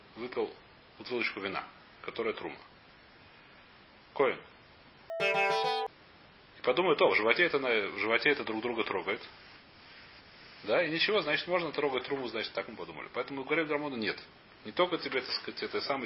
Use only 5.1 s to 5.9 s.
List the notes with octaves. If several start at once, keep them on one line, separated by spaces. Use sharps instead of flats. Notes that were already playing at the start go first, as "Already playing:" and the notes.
Already playing: E5
G3 A4
G3 G5
A3 A4
B3 G5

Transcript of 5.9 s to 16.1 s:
И подумает, о, в животе это, в животе это друг друга трогает. Да, и ничего, значит, можно трогать труму, значит, так мы подумали. Поэтому говорим Драмону, нет. Не только тебе, так сказать, это сам,